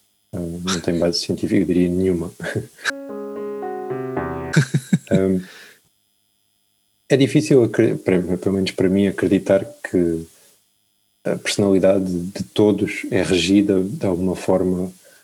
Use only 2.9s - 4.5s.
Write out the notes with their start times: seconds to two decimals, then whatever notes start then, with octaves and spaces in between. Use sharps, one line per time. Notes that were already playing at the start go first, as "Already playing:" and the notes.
Already playing: C#4
3.09 G#3
3.36 G#3
3.62 F#4
3.90 C3
4.17 E2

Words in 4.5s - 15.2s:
Hum, é difícil, pelo menos para mim, acreditar que a personalidade de todos é regida de alguma forma